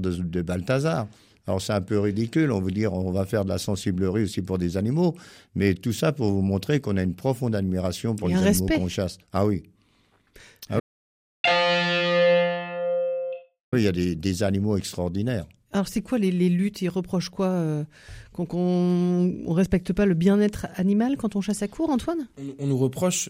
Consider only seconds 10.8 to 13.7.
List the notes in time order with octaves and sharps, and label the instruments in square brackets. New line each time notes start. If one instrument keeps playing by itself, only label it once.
[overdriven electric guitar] C5 F5